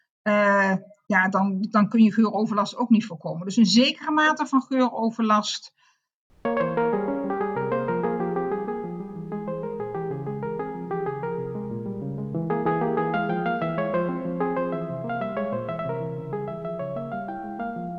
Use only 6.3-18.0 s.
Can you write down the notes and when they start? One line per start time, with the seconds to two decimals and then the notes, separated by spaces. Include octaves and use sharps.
6.45 A#3 C#5
6.57 C#5
6.60 E3 C5
6.77 A#3 A#4
6.93 G3 G#4
7.08 C#4
7.24 G3
7.30 G4
7.40 G3 G#4
7.56 C3 A#4
7.72 A#3 C5
7.88 F3 A#4
8.03 A#3 G#4
8.20 F3 G4
8.36 C4 G4
8.51 G3 G#4
8.67 A#3 G#4
8.84 F3
9.00 G3
9.15 E3
9.32 G#3 G#4
9.47 E3 C5
9.63 G#3 A#4
9.79 A#2 G#4
9.95 E3 G4
10.11 C#3 G#4
10.27 G#3 G#4
10.42 E3 A#4
10.59 C4 G#4
10.75 F3
10.90 E3 G4
11.06 C#3 G#4
11.22 F3 A#4
11.38 C3
11.55 G#3
11.71 A#2
11.86 G3
12.02 C#3
12.18 G#3
12.35 E3
12.50 A#3 G#4
12.65 E3 G#4
12.81 A#3 G4
12.97 E3 G#4
13.14 G#3 F5
13.29 F3 G5
13.46 A#3 F5
13.62 E3 E5
13.78 G#3 C#5
13.94 F3 C5
14.09 C4
14.25 F3
14.41 C4 G#4
14.57 F3 C5
14.72 E3 E5
14.90 C3
15.04 A#3
15.09 F5
15.21 G3 E5
15.37 G#3 C#5
15.52 A#2 C5
15.68 E3 E5
15.79 E5
15.85 C3 A#4
16.00 E3
16.17 C#3
16.32 G3 G#4
16.48 E3 E5
16.64 F3 E5
16.79 C#3 C#5
16.96 A#3 E5
17.12 G3 F5
17.28 E4 G5
17.44 G#3
17.59 A#3 F5
17.76 F3